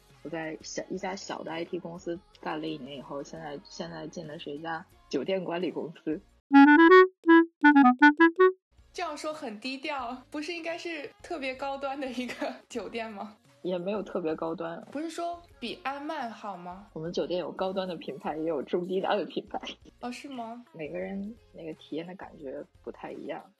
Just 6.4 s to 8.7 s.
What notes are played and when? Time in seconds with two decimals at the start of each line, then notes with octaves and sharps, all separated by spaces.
6.53 C#4
6.66 D4
6.77 E4
6.90 F#4
7.28 E4
7.64 D4
7.75 C#4
7.84 B3
8.02 D4
8.20 E4
8.39 F#4